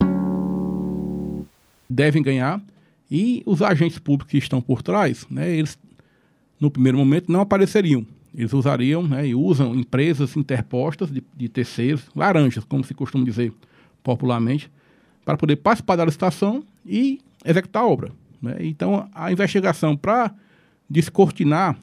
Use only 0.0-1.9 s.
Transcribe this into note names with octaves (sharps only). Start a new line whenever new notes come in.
D2 F#3 C#4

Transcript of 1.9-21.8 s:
devem ganhar e os agentes públicos que estão por trás, né, eles no primeiro momento não apareceriam. Eles usariam né, e usam empresas interpostas de, de terceiros, laranjas, como se costuma dizer popularmente, para poder participar da licitação e executar a obra. Né? Então, a investigação para descortinar